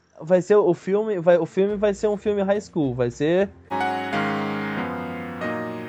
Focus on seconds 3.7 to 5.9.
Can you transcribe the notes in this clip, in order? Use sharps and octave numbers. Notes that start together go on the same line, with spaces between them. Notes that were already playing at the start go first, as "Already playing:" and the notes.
Already playing: G#2 F#3 C#4 G#5 A#5
F#5
G#2 D#3 G#3 C#4 F5
F#2 F3 B3
A#2 F#3 A#3 D#4 D#5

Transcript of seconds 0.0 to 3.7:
vai ser o filme, vai, o filme vai ser um filme high school, vai ser